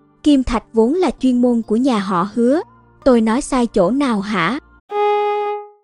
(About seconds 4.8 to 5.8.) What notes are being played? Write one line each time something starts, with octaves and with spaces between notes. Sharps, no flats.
G#4